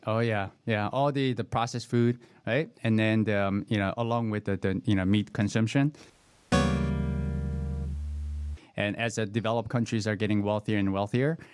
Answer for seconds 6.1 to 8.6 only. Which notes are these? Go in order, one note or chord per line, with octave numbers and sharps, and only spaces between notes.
D2 C#3 E3 F#3 G3 A#3 B3 C#5